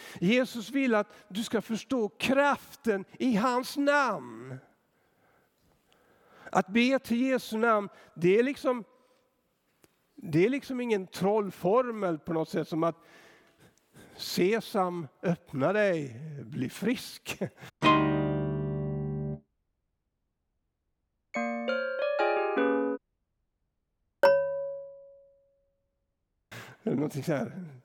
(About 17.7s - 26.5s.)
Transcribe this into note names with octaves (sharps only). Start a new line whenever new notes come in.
D2 G3 D#4 D#5 C6
A#3 D5 C#7
C5 C#5 F6
C#5 D5
F4 G#4 D#5 G5 G#5 F6
G4
A#3 C#4 G#4 B4
C#5 B5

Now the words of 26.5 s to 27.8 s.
Eller någonting så här.